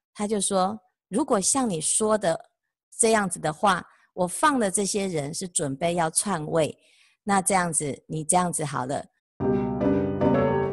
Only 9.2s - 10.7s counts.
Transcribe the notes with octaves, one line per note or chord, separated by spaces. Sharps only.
C#2 B2 G3 G4
F#2 C#3 G3 D4 B4 D5
F#1 E2 C#3 G3 B4 D5
A4 C#5
G4